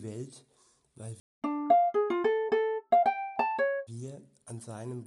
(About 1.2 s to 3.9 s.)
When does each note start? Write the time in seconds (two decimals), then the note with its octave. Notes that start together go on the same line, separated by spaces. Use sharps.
1.44 D4
1.70 F5
1.94 G#4
2.10 F4
2.24 A4
2.52 A4
2.92 F5
3.06 G5
3.39 A5
3.59 C#5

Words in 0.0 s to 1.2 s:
Welt weil